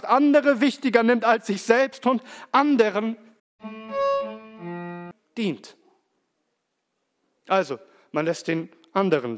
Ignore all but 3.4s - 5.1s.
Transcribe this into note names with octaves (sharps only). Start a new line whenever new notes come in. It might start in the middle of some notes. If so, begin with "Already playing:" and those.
A3
C#5
A3
F3